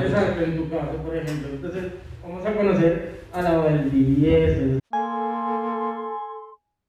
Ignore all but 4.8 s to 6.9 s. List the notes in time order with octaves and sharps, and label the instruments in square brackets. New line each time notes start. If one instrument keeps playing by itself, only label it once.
[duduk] A#3 [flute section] A4 C6 [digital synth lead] G#5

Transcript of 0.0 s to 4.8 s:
Exacto, en tu caso, por ejemplo. Entonces, vamos a conocer a la Valdivieso.